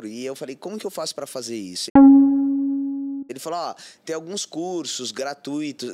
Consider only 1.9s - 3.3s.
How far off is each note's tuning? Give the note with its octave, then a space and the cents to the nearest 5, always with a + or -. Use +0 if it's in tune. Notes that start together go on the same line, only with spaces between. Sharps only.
C#4 -5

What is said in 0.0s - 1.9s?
E eu falei, como que eu faço para fazer isso?